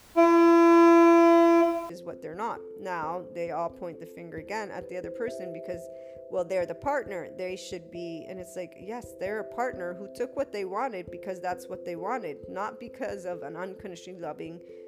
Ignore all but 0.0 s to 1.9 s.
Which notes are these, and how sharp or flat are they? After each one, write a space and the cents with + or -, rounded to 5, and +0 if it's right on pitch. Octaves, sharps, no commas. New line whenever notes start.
E4 +40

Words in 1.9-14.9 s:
is what they're not. Now they all point the finger again at the other person because, well, they're the partner. They should be. And it's like, yes, they're a partner who took what they wanted because that's what they wanted, not because of an unconditionally loving